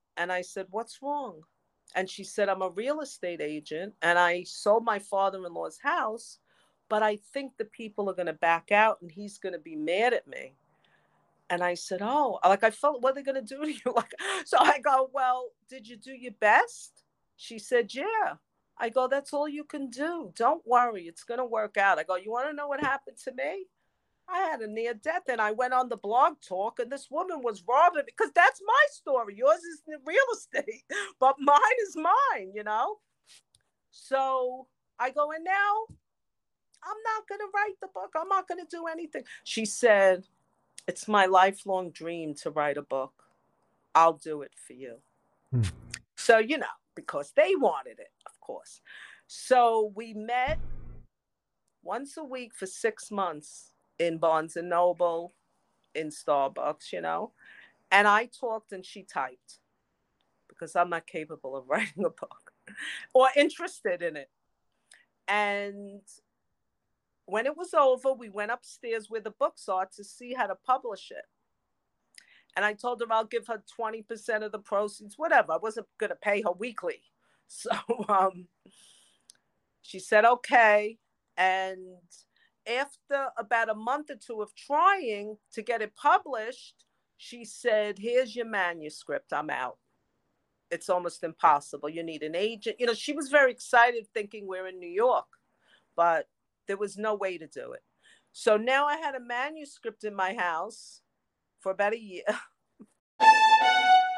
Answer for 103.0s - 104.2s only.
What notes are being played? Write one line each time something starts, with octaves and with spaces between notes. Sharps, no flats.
A5
F#5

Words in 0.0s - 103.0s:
and I said, What's wrong? And she said, I'm a real estate agent and I sold my father in law's house, but I think the people are going to back out and he's going to be mad at me. And I said, Oh, like I felt, what are they going to do to you? Like, so I go, Well, did you do your best? She said, Yeah. I go, That's all you can do. Don't worry. It's going to work out. I go, You want to know what happened to me? I had a near death and I went on the blog talk and this woman was robbing me because that's my story. Yours is the real estate, but mine is mine, you know? So I go in now. I'm not going to write the book. I'm not going to do anything. She said, It's my lifelong dream to write a book. I'll do it for you. Hmm. So, you know, because they wanted it, of course. So we met once a week for six months in Barnes and Noble, in Starbucks, you know. And I talked and she typed because I'm not capable of writing a book or interested in it. And when it was over, we went upstairs where the books are to see how to publish it. And I told her I'll give her 20% of the proceeds, whatever. I wasn't going to pay her weekly. So um, she said, okay. And after about a month or two of trying to get it published, she said, Here's your manuscript. I'm out. It's almost impossible. You need an agent. You know, she was very excited thinking we're in New York, but there was no way to do it. So now I had a manuscript in my house for about a year.